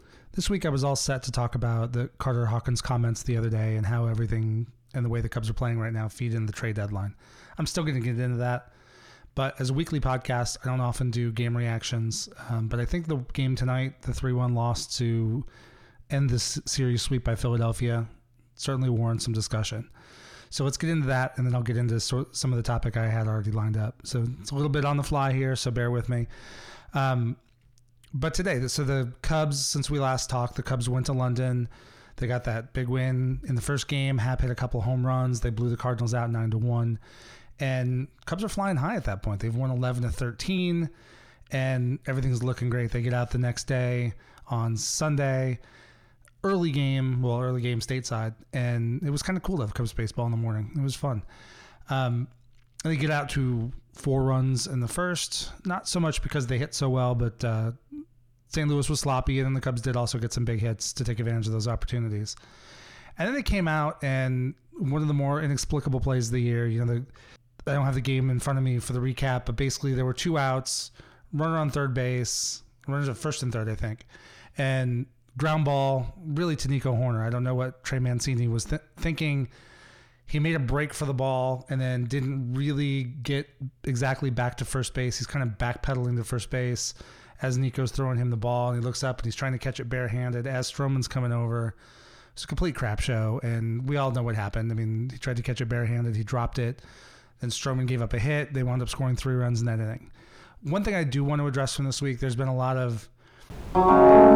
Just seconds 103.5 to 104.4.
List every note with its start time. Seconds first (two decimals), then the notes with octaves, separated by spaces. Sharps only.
103.75 F#3
103.88 C#3 G#3
104.09 A3